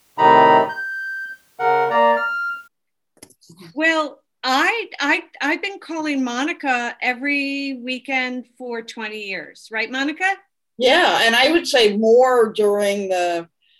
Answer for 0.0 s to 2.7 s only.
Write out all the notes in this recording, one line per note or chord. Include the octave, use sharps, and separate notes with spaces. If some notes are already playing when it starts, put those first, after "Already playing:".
A2 C3 D#3 D#4 A#5 B5
G6
C#3 A#4 F#5
A#3 D5 A#5
F6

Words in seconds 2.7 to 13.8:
Well, I I I've been calling Monica every weekend for 20 years, right, Monica? Yeah, and I would say more during the